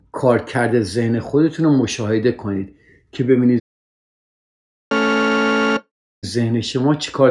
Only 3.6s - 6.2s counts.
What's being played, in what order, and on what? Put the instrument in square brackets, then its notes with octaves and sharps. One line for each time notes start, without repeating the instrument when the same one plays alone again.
[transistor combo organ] A3 C#4 F6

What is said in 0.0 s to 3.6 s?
کارکرد ذهن خودتون رو مشاهده کنید. که ببینید